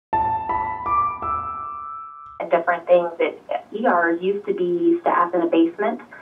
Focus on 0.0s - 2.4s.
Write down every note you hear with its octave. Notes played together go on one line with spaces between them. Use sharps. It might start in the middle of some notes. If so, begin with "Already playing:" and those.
A5
B5
D6
E6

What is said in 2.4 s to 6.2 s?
and different things, it, ERs used to be staffed in a basement